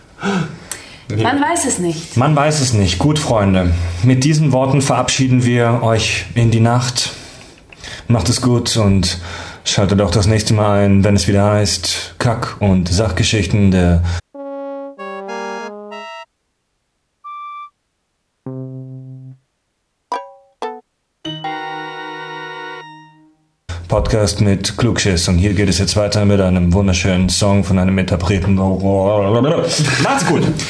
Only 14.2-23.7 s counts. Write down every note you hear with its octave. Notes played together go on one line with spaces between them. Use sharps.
C#4
G3 C#5
A#3 F5 G#5
G#3
E5 A#5
D6
C3
C#5 G5 B5
B3 A4
D#3 D#4 F#7
F#4 A#4 B4 G5 A#5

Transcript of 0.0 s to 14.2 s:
Man weiß es nicht. Man weiß es nicht. Gut, Freunde. Mit diesen Worten verabschieden wir euch in die Nacht. Macht es gut und schaltet auch das nächste Mal ein, wenn es wieder heißt Kack- und Sachgeschichten, der